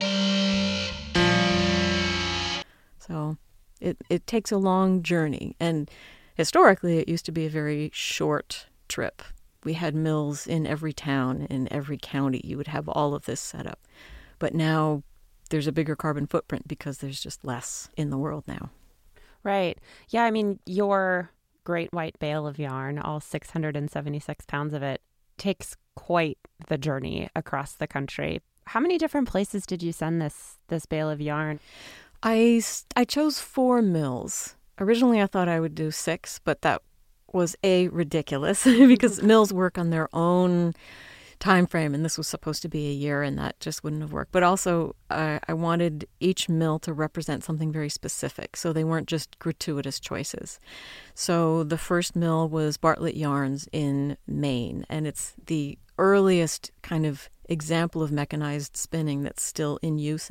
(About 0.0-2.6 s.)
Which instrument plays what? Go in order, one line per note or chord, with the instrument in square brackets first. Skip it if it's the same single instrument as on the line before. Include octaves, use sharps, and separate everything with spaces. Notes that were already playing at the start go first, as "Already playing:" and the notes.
[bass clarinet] G3 [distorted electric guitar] A#4 C5
[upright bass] F#2
D2
[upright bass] C2 A#2 [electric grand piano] F3 [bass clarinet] G3 [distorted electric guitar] C#4 E4
[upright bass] A#1 F2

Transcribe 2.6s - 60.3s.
So it, it takes a long journey. And historically, it used to be a very short trip. We had mills in every town, in every county. You would have all of this set up. But now there's a bigger carbon footprint because there's just less in the world now. Right. Yeah. I mean, your great white bale of yarn, all 676 pounds of it, takes quite the journey across the country. How many different places did you send this this bale of yarn? I I chose four mills. Originally, I thought I would do six, but that was a ridiculous because mills work on their own time frame, and this was supposed to be a year, and that just wouldn't have worked. But also, uh, I wanted each mill to represent something very specific, so they weren't just gratuitous choices. So the first mill was Bartlett Yarns in Maine, and it's the earliest kind of example of mechanized spinning that's still in use